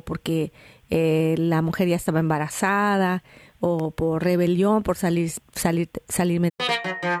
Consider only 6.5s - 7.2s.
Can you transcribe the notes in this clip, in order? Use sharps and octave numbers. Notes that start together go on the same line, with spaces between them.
B3
A#3
F#3
F3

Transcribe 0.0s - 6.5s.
porque eh, la mujer ya estaba embarazada o por rebelión, por salir, salir, salirme